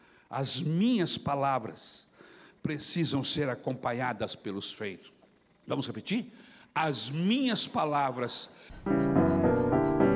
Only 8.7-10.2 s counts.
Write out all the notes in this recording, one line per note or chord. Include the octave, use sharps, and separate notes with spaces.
C#3 E3 G3
F#2 E3 B3
B2 A#3 D4
D3 A#3 E4 G4
B2 G3 C#4